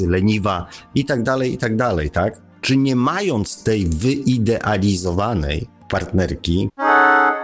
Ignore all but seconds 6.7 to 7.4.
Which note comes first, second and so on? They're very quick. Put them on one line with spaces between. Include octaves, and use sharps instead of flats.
C#4 D#4 G#4 A4 F#5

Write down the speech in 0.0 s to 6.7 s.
leniwa i tak dalej, i tak dalej, tak? Czy nie mając tej wyidealizowanej partnerki,